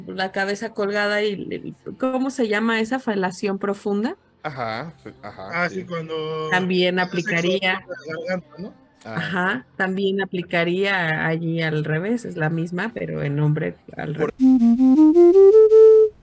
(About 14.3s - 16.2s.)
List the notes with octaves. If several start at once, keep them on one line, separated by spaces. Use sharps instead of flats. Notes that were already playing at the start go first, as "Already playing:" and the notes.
C4
A#3
C4
D#4
F4
G4
A4
A4